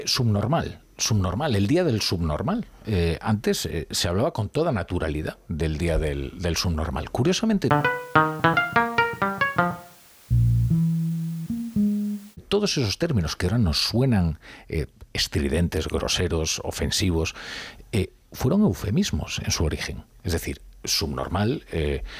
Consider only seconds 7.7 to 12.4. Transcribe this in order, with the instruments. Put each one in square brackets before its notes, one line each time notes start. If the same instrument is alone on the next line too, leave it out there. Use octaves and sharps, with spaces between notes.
[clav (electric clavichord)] D3
B4
D#3
E3
F5
A#3
A#4
G3
C#5
F3
[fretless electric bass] A#1
E3
A#3
G#3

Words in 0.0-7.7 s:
subnormal, subnormal, el día del subnormal. Eh, antes eh, se hablaba con toda naturalidad del día del, del, subnormal. Curiosamente,